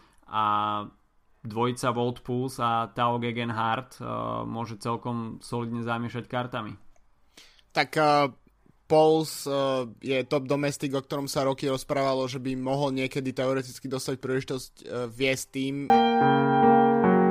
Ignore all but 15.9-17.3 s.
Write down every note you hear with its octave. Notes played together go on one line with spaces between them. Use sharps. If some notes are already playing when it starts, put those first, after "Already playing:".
Already playing: A#3 G5
C#3
A#3
F#3